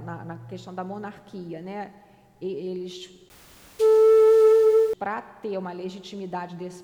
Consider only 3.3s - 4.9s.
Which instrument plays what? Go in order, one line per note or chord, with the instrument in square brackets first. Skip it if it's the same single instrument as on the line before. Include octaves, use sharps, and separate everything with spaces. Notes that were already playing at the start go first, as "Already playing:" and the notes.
[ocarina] A4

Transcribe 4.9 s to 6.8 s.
para ter uma legitimidade desse